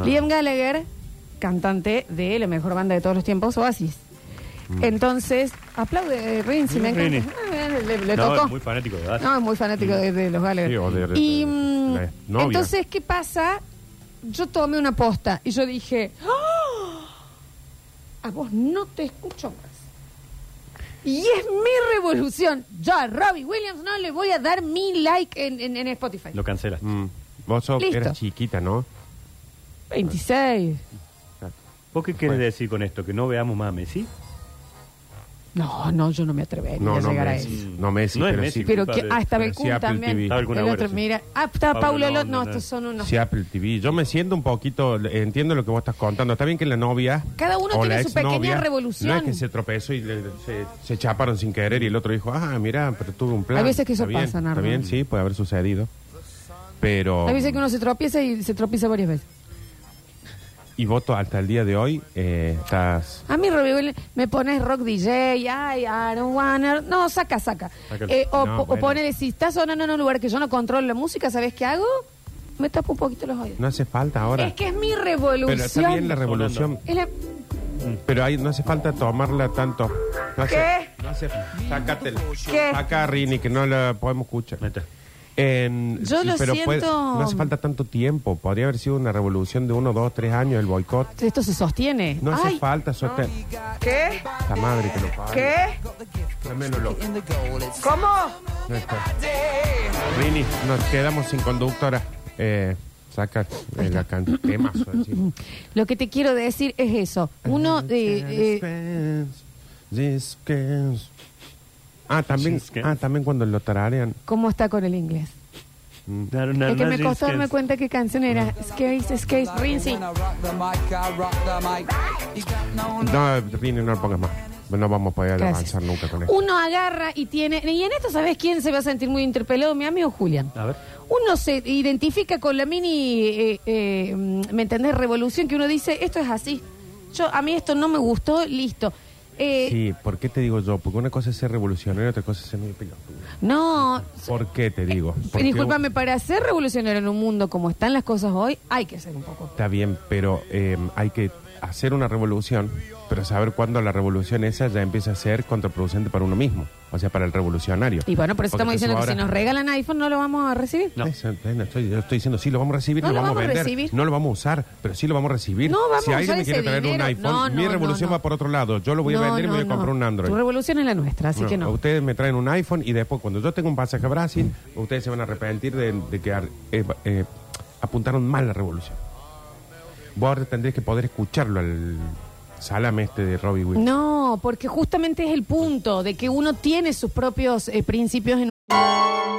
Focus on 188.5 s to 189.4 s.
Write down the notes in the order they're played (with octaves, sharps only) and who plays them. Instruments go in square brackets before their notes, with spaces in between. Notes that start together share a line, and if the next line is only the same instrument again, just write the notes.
[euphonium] G#3 [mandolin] D4 F4 A4 [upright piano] G5 B5 [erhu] C#6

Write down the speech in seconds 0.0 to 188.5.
Liam Gallagher, cantante de la mejor banda de todos los tiempos, Oasis. Entonces, aplaude Rinzi, me Rini. encanta. Ah, Le, le- le No, tocó. es muy fanático de Oasis. No, es muy fanático de, de los Gallagher. Sí, o de- de- y de- mm, la novia. entonces, ¿qué pasa? Yo tomé una posta y yo dije, ¡Ah! a vos no te escucho más. Y es mi revolución. Yo a Robbie Williams no le voy a dar mi like en, en- en Spotify. Lo cancelas. Mm. Vos sos, Listo. eras chiquita, ¿no? 26. ¿Vos qué querés decir con esto? ¿Que no veamos más a Messi? No, no, yo no me atrevería No, a no llegar a Messi. eso. No Messi, No es pero Messi. sí. Pero que hasta pero Becún sí Apple también. TV. Estaba alguna El otro, sí. mira. Ah, está Pablo Londra, Lot. No, no. estos son unos. Sí, Apple TV. Yo me siento un poquito, entiendo lo que vos estás contando. Está bien que la novia. Cada uno o tiene la su pequeña exnovia, revolución. No es que se tropezó y le- se, se chaparon sin querer y el otro dijo, ah, mira, pero tuve un plan. Hay veces que eso Está bien, pasa, Nardo. Está bien, sí, puede haber sucedido. Pero. Hay veces que uno se tropieza y se tropieza varias veces. Y voto hasta el día de hoy, eh, estás. A mí, Robbie Williams, me pones rock DJ, ay, I don't wanna... No, saca, saca. Sácalo. Eh, o, No, o bueno. ponele, si estás sonando en un lugar que yo no controlo la música, ¿sabes qué hago? Me tapo un poquito los oídos. No hace falta ahora. Es que es mi revolución. pero está bien la revolución. Es la- Pero ahí no hace falta tomarla tanto. No hace, ¿Qué? No hace, sácate. ¿Qué? Saca a Rini, que no la podemos escuchar. Mete. En- Yo lo pero puede- siento- no hace falta tanto tiempo. Podría haber sido una revolución de uno, dos, tres años el boicot. Esto se sostiene. No hace Ay, falta sostener. ¿Qué? La madre que lo paga. ¿Qué? Loco. ¿Cómo? No está. Rini, nos quedamos sin conductora. Eh, Saca el temazo encima. Lo que te quiero decir es eso. Uno de... eh, Discos. Ah, también, ah, también cuando lo tararean. ¿Cómo está con el inglés? Claro, nada Es que me costó darme que- cuenta qué canción era. Skates, Skates, Rinzi. No, Rini, no lo pongas más. No vamos a poder Gracias. avanzar nunca con esto. Uno agarra y tiene... Y en esto, ¿sabes quién se va a sentir muy interpelado? Mi amigo Julian. A ver. Uno se identifica con la mini, eh, eh, mm, ¿me entendés? Revolución que uno dice, esto es así. Yo, a mí esto no me gustó, listo. Eh, Sí, ¿por qué te digo yo? Porque una cosa es ser revolucionario y otra cosa es ser muy pelotudo. No, ¿Por qué te digo? Eh, Porque discúlpame, para ser revolucionario en un mundo como están las cosas hoy, hay que ser un poco. Está bien, pero eh, hay que hacer una revolución, pero saber cuándo la revolución esa ya empieza a ser contraproducente para uno mismo, o sea, para el revolucionario. Y bueno, por eso estamos diciendo que si nos regalan iPhone no lo vamos a recibir. No. Eso, eh, no estoy, yo estoy diciendo, sí, lo vamos a recibir, No lo lo vamos, vamos a vender, recibir. no lo vamos a usar, pero sí lo vamos a recibir. No vamos si a alguien usar me quiere traer un iPhone, No, mi revolución no, no. va por otro lado. Yo lo voy a No, vender y me voy a comprar no. un Android. Tu revolución es la nuestra, así No, que no. Ustedes me traen un iPhone y después cuando yo tenga un pasaje a Brasil, ustedes se van a arrepentir de, de que eh, eh, apuntaron mal la revolución. Vos ahora tendréis que poder escucharlo al salame este de Robbie Williams. No, porque justamente es el punto de que uno tiene sus propios eh, principios en